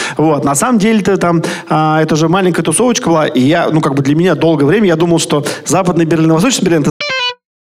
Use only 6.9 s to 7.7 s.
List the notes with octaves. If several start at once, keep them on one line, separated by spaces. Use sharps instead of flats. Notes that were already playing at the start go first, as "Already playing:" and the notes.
D5
C5
B4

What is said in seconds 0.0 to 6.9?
Вот, на самом деле Берлин-то там, а, это же маленькая тусовочка была, и я, ну, как бы для меня долгое время я думал, что Западный Берлин и Восточный Берлин, это